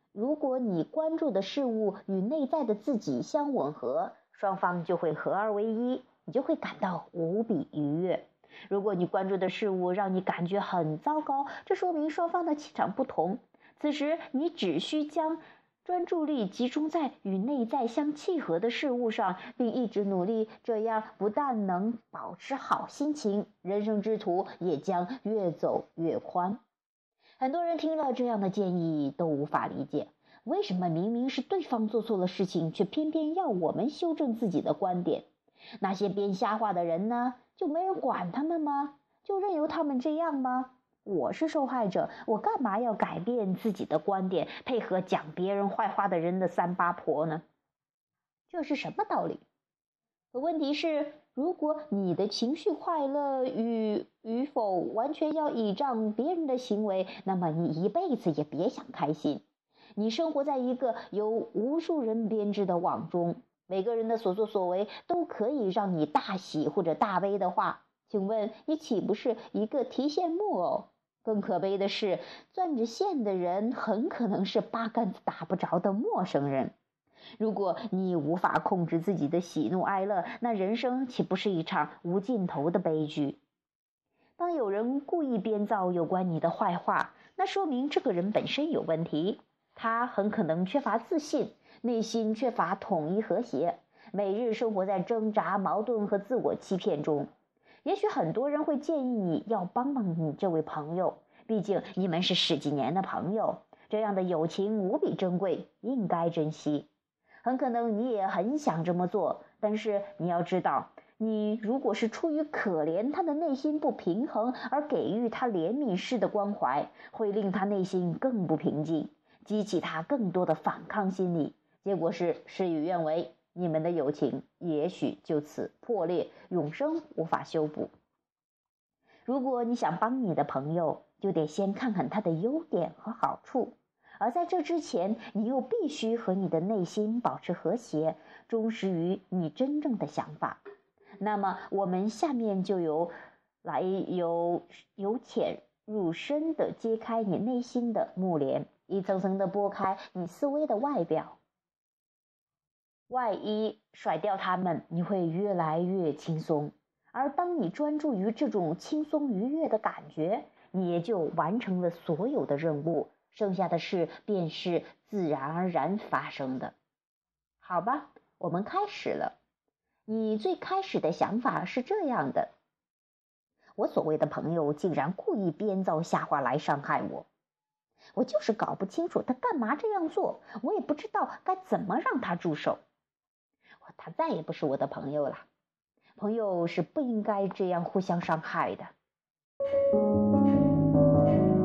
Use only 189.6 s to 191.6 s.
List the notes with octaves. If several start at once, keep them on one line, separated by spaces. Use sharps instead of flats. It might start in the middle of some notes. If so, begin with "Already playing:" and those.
Already playing: C#5
C#5
G#3
G#2
C#4
G#1
G#1
G#1
G#2
F#3